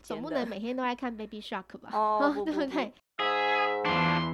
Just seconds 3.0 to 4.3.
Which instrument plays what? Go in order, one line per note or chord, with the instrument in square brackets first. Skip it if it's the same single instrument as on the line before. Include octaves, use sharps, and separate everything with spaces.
[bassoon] G#2 [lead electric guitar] G#4 [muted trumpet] E5
[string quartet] E2 E3 [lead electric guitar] F3 D4 [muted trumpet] C6